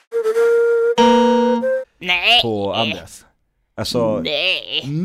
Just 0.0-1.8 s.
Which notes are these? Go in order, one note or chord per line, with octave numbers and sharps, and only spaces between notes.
A#4
A4
A#4
A#3 B4
C5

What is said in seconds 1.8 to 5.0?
Nej! på Andres. Alltså Nej!